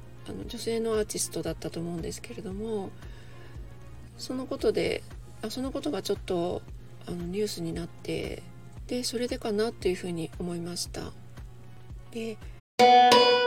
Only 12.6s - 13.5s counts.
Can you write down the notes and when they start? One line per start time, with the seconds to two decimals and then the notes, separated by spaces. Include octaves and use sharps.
12.79 B3
13.12 B4